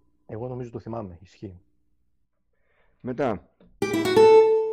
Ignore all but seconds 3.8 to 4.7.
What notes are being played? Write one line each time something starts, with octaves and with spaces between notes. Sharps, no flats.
G4
E4
F#4
A4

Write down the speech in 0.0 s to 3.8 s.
Εγώ νομίζω το θυμάμαι, ισχύει. Μετά,